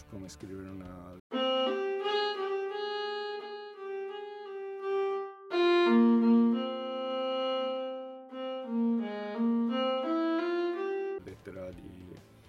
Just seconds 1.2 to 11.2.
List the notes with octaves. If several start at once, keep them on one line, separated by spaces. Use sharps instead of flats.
C4
G4
G#4
G4
G#4
G#4
G4
G#4
G4
G4
F4
A#3
A#3
C4
C4
A#3
G#3
A#3
C4
E4
F4
G4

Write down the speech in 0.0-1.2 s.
come scrivere una